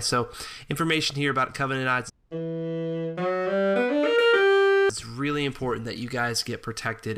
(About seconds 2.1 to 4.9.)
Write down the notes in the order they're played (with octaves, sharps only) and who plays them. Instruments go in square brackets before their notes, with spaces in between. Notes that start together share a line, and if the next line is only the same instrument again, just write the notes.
[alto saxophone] E3
F#3
G3
B3
D4
A#4
A#4
G4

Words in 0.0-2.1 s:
So, information here about Covenant Eyes.